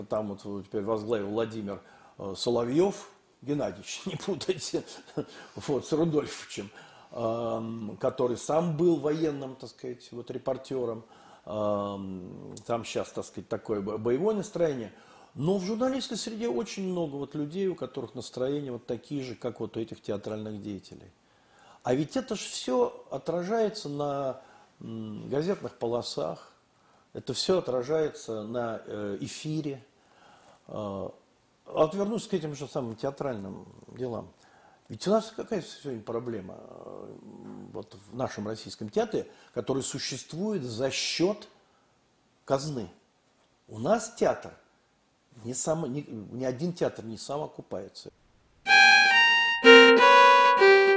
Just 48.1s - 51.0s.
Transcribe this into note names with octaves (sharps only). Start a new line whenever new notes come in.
G5 G#5
A#5
C4 A#4
B4 C#5
G4